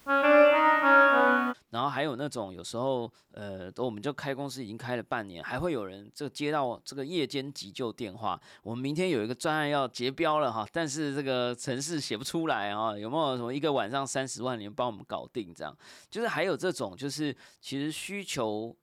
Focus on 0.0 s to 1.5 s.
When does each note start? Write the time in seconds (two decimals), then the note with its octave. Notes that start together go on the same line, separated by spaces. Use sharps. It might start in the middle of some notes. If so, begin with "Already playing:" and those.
0.08 C#4
0.23 D4
0.53 D#4
0.83 C#4
1.13 B3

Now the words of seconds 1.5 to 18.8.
然后还有那种有时候，呃，我们就开公司已经开了半年，还会有人这接到这个夜间急救电话，我们明天有一个专案要结标了哈，但是这个程式写不出来啊，有没有什么一个晚上三十万，你们帮我们搞定这样？就是还有这种，就是其实需求。